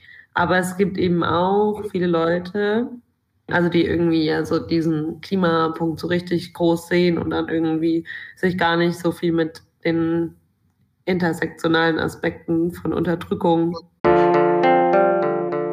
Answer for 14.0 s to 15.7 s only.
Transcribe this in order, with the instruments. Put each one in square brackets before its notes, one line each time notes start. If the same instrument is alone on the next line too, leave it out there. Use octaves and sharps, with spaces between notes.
[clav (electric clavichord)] D3 [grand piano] F3 F4
[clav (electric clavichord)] D3
C4
G3
D3
D3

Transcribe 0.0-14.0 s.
Aber es gibt eben auch viele Leute, also die irgendwie ja so diesen Klimapunkt so richtig groß sehen und dann irgendwie sich gar nicht so viel mit den intersektionalen Aspekten von Unterdrückung